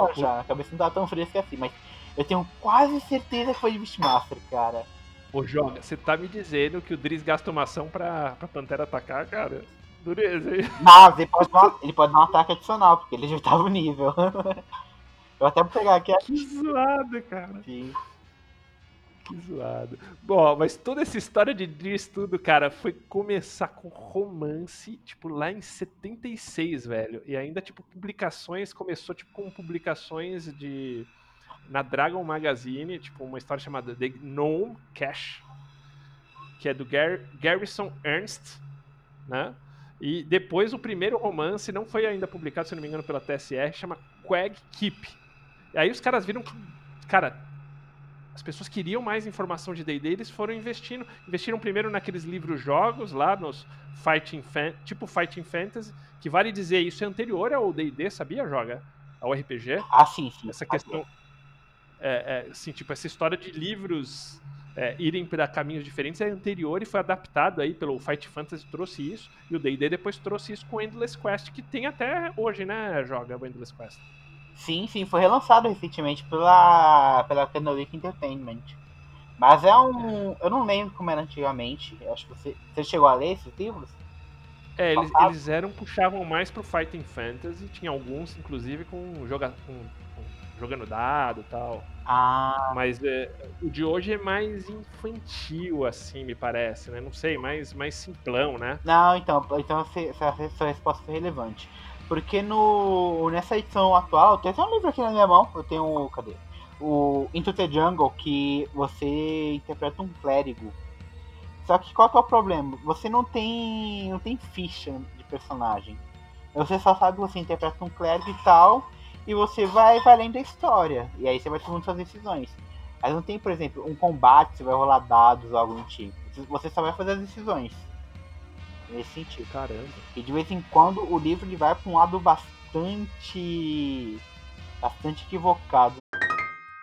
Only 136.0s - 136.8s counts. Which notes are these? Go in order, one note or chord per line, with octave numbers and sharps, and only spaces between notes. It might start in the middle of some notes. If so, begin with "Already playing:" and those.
G6
A#6
D#6
C7